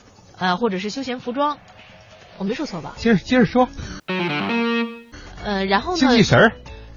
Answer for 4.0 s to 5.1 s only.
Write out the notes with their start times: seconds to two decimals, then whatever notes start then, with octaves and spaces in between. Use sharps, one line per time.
4.09 F#3
4.19 F3
4.29 D3
4.39 G2
4.49 A#3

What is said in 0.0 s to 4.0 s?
呃，或者是休闲服装。我没说错吧？接着接着说，